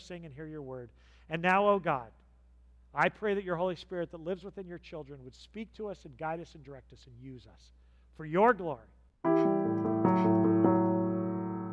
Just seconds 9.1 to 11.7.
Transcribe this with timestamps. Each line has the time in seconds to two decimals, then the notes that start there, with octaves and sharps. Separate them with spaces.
9.24 E3 E4 G4
9.45 G3
9.65 A2
9.85 A2
10.05 F#3
10.24 A2
10.44 A2
10.64 F#3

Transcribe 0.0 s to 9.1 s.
sing and hear your word. And now, oh God, I pray that your Holy Spirit that lives within your children would speak to us and guide us and direct us and use us for your glory,